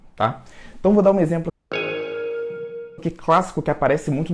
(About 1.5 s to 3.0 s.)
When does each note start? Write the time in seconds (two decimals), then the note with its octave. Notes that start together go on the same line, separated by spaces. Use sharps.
1.72 G#1 A#4 C#5 G#5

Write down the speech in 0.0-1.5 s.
tá? Então vou dar um exemplo